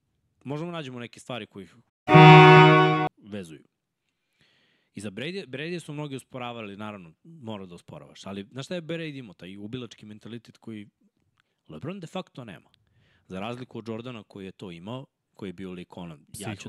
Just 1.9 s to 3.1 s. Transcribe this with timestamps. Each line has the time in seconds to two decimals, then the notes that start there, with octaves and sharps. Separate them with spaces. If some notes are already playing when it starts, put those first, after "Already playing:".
2.10 D#3 F#4